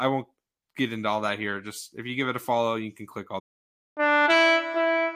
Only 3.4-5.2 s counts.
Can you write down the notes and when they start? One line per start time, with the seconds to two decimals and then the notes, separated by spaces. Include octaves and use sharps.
3.99 D4
4.28 E4
4.75 E4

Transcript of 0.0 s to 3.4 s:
I won't get into all that here. Just if you give it a follow, you can click all